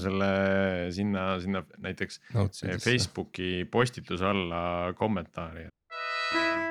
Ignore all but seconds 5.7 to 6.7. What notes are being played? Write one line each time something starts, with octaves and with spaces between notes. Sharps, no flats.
B4 D#5 E5
E4